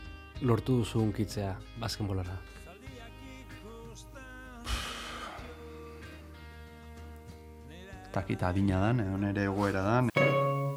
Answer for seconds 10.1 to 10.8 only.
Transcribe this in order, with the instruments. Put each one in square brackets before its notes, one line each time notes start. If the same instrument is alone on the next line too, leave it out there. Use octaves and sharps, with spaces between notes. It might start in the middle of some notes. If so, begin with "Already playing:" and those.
[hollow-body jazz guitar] C#3 C#5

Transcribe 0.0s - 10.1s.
lortu duzu unkitzea baskenbolara? takita adina dan, edo nire egoera dan,